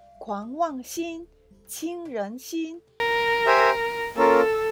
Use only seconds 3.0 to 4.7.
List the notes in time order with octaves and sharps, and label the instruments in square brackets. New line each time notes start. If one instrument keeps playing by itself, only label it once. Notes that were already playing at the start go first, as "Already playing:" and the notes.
Already playing: [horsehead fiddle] A#4
[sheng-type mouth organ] G4 C5 E5 G#5
[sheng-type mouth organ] A#3 C#4 F4 A#4 [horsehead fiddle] A4